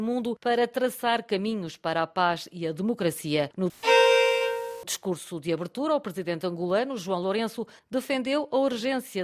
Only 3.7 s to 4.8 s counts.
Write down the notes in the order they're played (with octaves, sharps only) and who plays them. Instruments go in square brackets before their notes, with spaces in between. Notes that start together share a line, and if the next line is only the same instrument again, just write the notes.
[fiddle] A#4 C5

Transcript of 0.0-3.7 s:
mundo, para traçar caminhos para a paz e a democracia. No